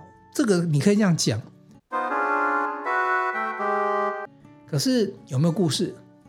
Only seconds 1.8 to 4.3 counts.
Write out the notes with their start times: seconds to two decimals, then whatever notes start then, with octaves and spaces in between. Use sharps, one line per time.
1.92 B3 D#4 F4 C5
2.10 C#4 D4 F4 G#4
2.85 F#4 B4 E5
3.34 A3 E5 G5
3.59 G#3 G4